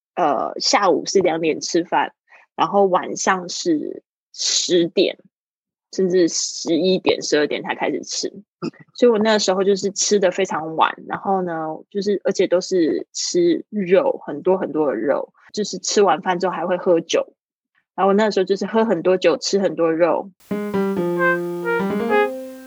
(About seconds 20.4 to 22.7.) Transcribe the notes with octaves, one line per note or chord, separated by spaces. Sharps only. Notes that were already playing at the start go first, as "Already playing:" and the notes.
G#3
G3
F3
C5
A#4
G3
G#3
A#3
C4 G#4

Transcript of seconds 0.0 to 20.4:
呃下午是两点吃饭，然后晚上是十点。甚至十一点、十二点才开始吃，所以我那时候就是吃的非常晚。然后呢，就是而且都是吃肉，很多很多的肉，就是吃完饭之后还会喝酒。然后我那时候就是喝很多酒，吃很多肉。